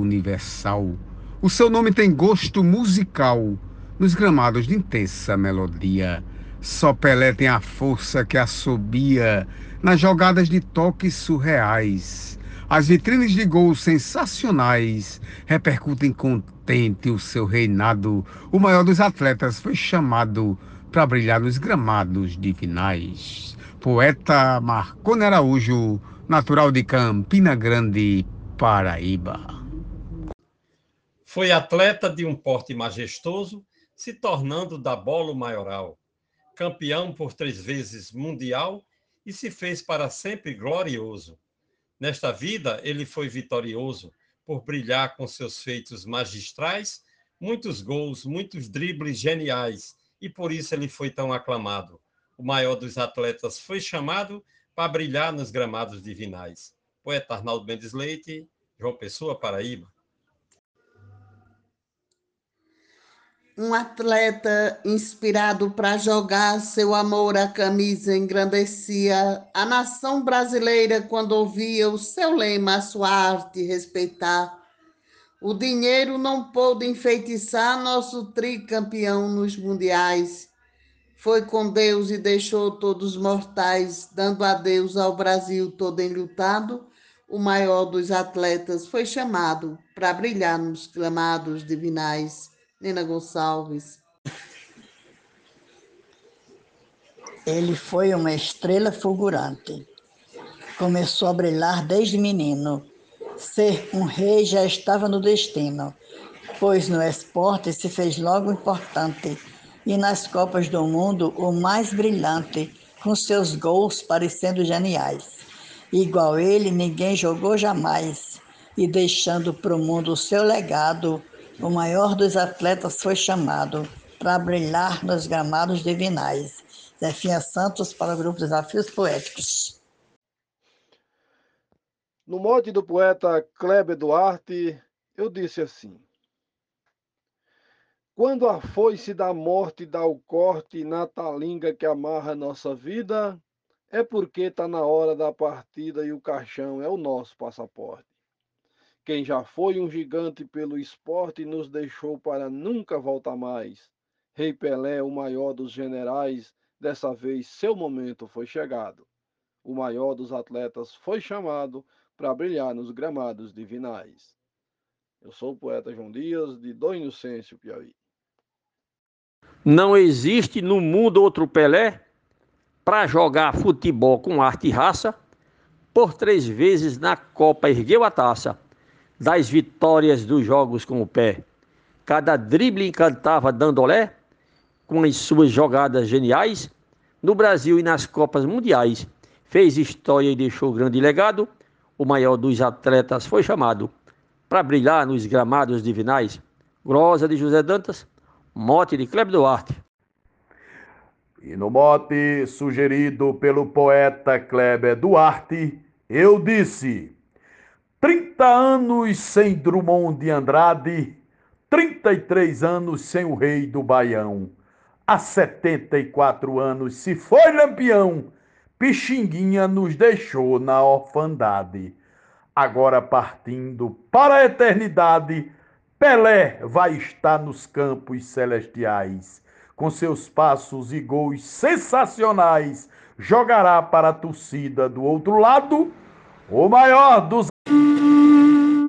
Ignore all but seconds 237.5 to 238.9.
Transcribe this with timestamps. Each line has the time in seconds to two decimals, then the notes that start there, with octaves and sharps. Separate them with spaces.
237.68 D4
238.02 D4